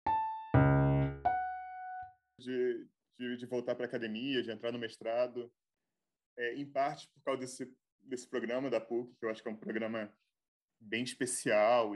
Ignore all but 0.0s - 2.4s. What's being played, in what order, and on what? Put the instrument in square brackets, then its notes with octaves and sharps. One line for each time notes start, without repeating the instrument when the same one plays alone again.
[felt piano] A5
C#2
F#5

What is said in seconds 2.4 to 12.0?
de, de, de voltar para a academia, de entrar no mestrado, é, em parte por causa desse, desse programa da PUC, que eu acho que é um programa bem especial